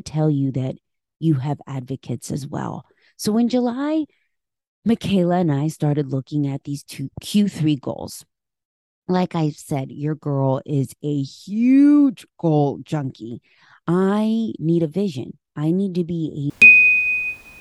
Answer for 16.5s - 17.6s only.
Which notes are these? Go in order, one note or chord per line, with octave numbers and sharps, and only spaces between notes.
D#7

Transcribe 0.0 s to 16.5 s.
tell you that you have advocates as well. So in July, Michaela and I started looking at these two Q3 goals. Like I said, your girl is a huge goal junkie. I need a vision. I need to be